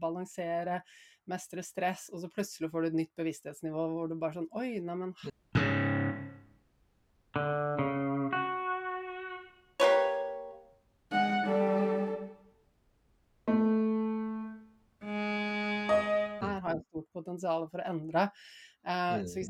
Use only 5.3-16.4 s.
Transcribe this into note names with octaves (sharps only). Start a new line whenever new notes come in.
G#2 C#3
D3
C#3
F#4
A#3 G4 B4 C#5
G#3 F#5
G3 A4
A3
G#3
D#5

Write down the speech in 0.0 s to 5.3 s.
balansere, mestre stress', og så plutselig får du et nytt bevissthetsnivå hvor du bare sånn 'Oi, neimen, mm.